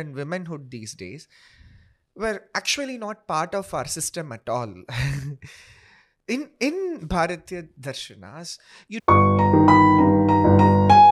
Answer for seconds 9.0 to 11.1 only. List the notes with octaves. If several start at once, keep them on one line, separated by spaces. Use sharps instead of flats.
G1 C#6
A#5
D#3
B5
G2 A#5
A#5
G1
A#5
G#5